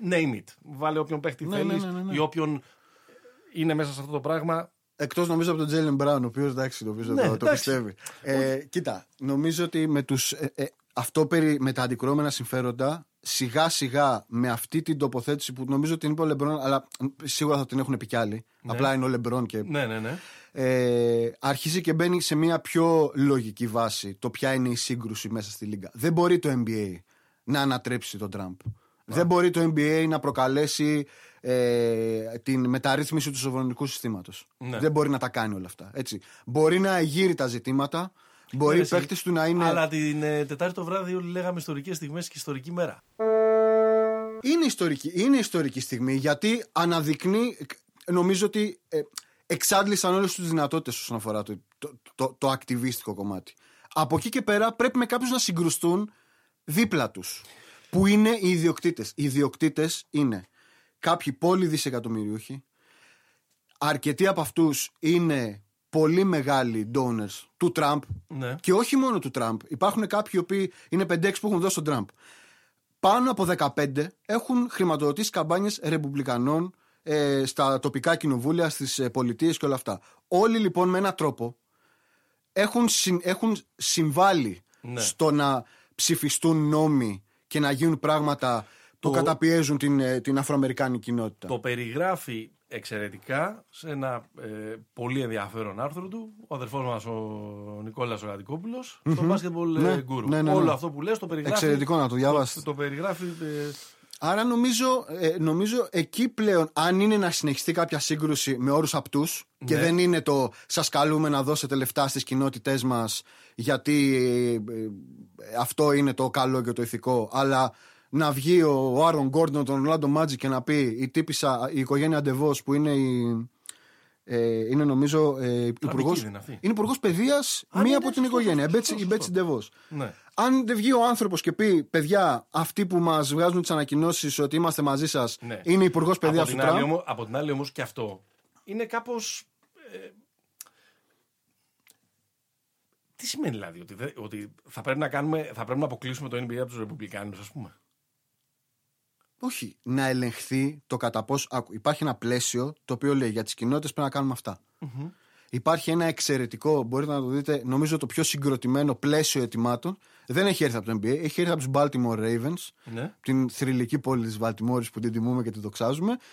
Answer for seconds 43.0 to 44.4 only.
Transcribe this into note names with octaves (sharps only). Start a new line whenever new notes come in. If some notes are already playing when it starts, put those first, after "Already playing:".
A3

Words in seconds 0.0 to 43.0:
name it. Βάλε όποιον παίχτη Ναι, θέλεις ναι, ναι, ναι. ή όποιον είναι μέσα σε αυτό το πράγμα. Εκτός νομίζω από τον Τζέιλεν Μπράουν, ο οποίος εντάξει, νομίζω Ναι, το, το εντάξει. πιστεύει. Ε, κοίτα, νομίζω ότι με, τους, ε, ε, αυτό περί, με τα αντικρώμενα συμφέροντα, σιγά σιγά με αυτή την τοποθέτηση που νομίζω ότι την είπε ο Λεμπρόν, αλλά σίγουρα θα την έχουν πει κι άλλοι. Απλά είναι ο Λεμπρόν και. Ναι, ναι, ναι. Ε, αρχίζει και μπαίνει σε μια πιο λογική βάση το ποια είναι η σύγκρουση μέσα στη Λίγκα. Δεν μπορεί το NBA να ανατρέψει τον Τραμπ. Δεν μπορεί το NBA να προκαλέσει ε, την μεταρρύθμιση του σοβρονικού συστήματος. Ναι. Δεν μπορεί να τα κάνει όλα αυτά. Έτσι. Μπορεί να εγείρει τα ζητήματα, μπορεί οι Εσύ. παίκτες του να είναι. Αλλά την ε, Τετάρτη το βράδυ όλοι λέγαμε ιστορικές στιγμές και ιστορική μέρα.